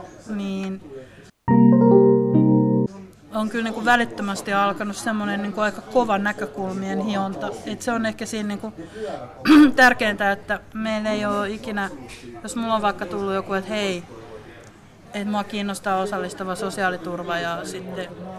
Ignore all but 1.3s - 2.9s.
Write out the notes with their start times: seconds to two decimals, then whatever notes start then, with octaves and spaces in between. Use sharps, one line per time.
1.48 C3 G3 A#3 A#5
1.72 C5
1.81 A#4
1.91 G4
2.34 C3 G3 A#3 D#4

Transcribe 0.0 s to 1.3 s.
niin